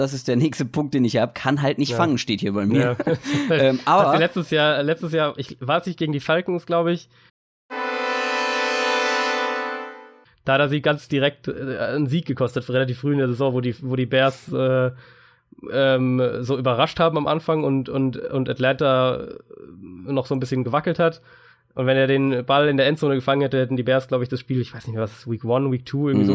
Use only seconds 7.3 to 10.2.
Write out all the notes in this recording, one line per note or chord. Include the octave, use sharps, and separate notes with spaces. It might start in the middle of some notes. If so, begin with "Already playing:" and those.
B3 C4 D4 A4 B4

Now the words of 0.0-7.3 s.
das ist der nächste Punkt, den ich habe. Kann halt nicht ja. fangen, steht hier bei mir. Ja. ähm, aber letztes Jahr letztes Jahr ich war es nicht gegen die Falcons, glaube ich.